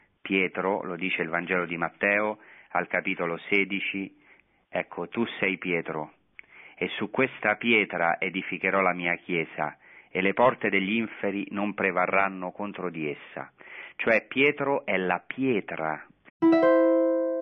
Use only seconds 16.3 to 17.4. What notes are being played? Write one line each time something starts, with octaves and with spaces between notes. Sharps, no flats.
E4
E5
C5